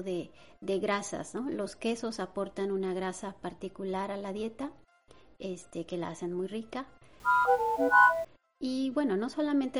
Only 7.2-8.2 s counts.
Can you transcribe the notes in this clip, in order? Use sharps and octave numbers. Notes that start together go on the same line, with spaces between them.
B5 D#6 F6
B4 G5
A#4 A5
C#4 B4 E5 G5
G#5 B5 C6 F#6
E5